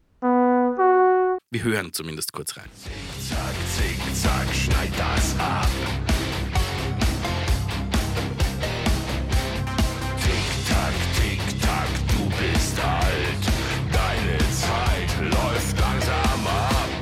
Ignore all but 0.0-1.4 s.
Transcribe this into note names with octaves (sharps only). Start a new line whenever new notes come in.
B3
F#4